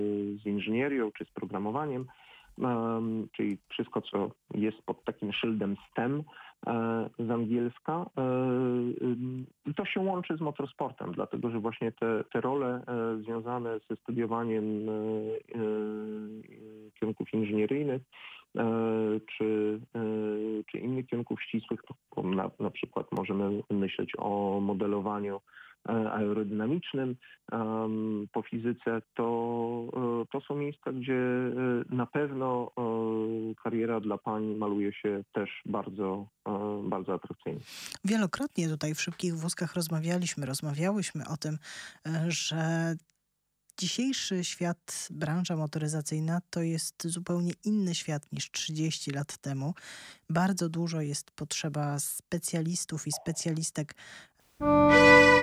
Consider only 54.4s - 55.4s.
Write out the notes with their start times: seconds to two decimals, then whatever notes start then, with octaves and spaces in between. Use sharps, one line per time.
54.62 F#1 D4
54.92 B4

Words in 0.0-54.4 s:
z inżynierią czy z programowaniem czyli wszystko, co jest pod takim szyldem STEM e, z angielska. E, to się łączy z motorsportem, dlatego że właśnie te, te role e, związane ze studiowaniem kierunków inżynieryjnych czy, czy innych kierunków ścisłych, na, na przykład możemy myśleć o modelowaniu aerodynamicznym, po fizyce, to, e, to są miejsca, gdzie e, na pewno kariera dla pań maluje się też bardzo, bardzo atrakcyjnie. Wielokrotnie tutaj w Szybkich Wózkach rozmawialiśmy, rozmawiałyśmy o tym, że dzisiejszy świat, branża motoryzacyjna to jest zupełnie inny świat niż 30 lat temu. Bardzo dużo jest potrzeba specjalistów i specjalistek